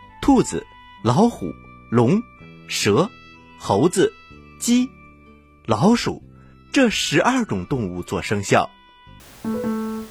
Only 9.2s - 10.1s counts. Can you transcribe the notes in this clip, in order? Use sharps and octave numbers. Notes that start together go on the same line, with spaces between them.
A3
B4
A3